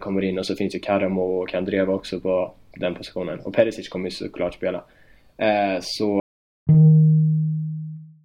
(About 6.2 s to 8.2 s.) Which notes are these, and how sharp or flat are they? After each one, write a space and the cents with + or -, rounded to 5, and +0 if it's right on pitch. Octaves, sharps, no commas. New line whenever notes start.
D#3 +5